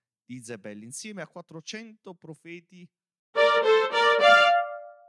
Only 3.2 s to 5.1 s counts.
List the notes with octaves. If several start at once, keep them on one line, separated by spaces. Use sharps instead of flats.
A#4 D5
A4 C5
A#4 D5
D5 F5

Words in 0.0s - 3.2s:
di Isabel, insieme a 400 profeti